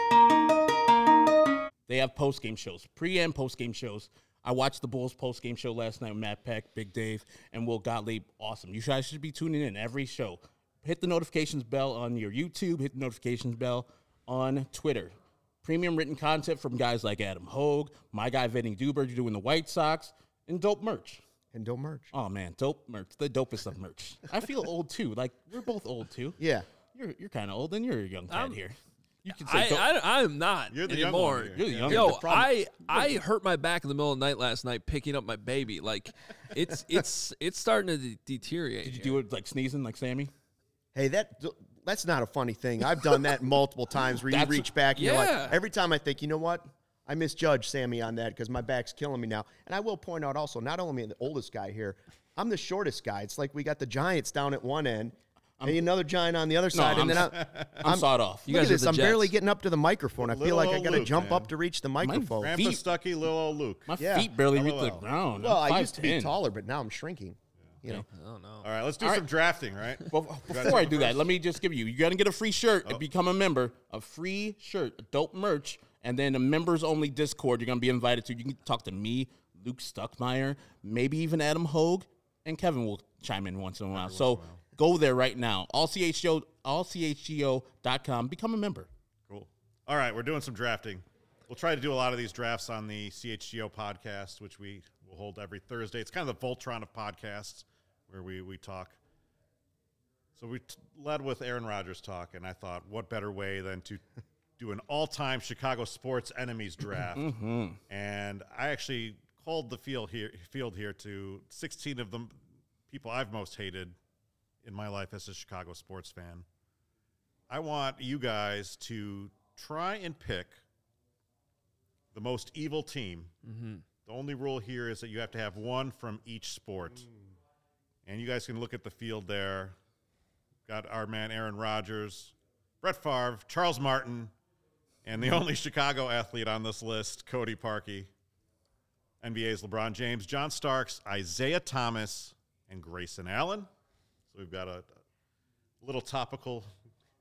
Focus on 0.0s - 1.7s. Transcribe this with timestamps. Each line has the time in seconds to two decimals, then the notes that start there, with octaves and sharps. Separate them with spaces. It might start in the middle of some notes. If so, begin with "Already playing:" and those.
Already playing: A#4
0.11 A#3
0.30 D#4
0.49 D#5
0.68 A#4
0.88 A#3
1.07 D#4
1.27 D#5
1.46 C#4